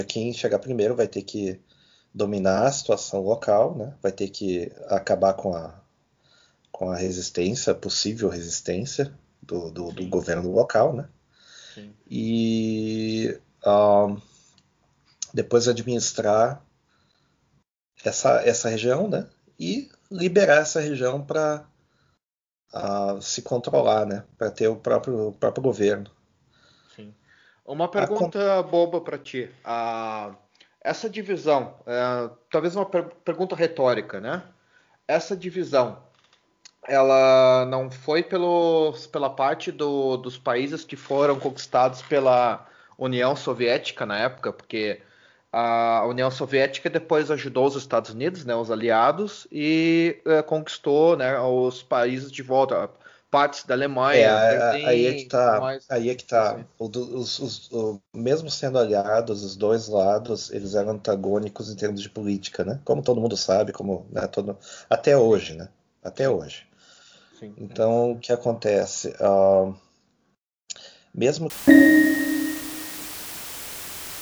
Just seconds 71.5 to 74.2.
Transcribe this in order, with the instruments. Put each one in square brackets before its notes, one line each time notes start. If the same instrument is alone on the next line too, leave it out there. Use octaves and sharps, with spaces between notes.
[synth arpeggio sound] C#4 D#4 A#6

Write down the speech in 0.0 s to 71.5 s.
quem chegar primeiro vai ter que dominar a situação local, né? vai ter que acabar com a, com a resistência, possível resistência do, do, do governo local, né? E uh, depois administrar essa, essa região, né? E liberar essa região para uh, se controlar, né? Para ter o próprio, o próprio governo. Sim. Uma pergunta a... boba para ti. Uh, essa divisão, uh, talvez uma per pergunta retórica, né? Essa divisão, ela não foi pelos, pela parte do, dos países que foram conquistados pela União Soviética na época, porque a União Soviética depois ajudou os Estados Unidos, né, os aliados, e é, conquistou né, os países de volta, partes da Alemanha. É, Berlim, aí é que tá. Mais... Aí é que tá. O, os, os, o, mesmo sendo aliados, os dois lados, eles eram antagônicos em termos de política, né? Como todo mundo sabe, como né, todo, até hoje, né? Até hoje. Sim. Então, o que acontece? Uh, mesmo